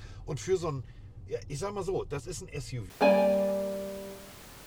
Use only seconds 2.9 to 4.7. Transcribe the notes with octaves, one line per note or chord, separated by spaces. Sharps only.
G3 A#3 D5 G#5